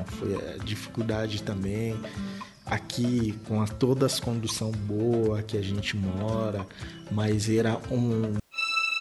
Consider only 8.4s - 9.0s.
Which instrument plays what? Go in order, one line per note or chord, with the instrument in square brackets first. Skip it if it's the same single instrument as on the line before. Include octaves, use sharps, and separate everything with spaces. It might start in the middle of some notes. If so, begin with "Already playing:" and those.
[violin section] E6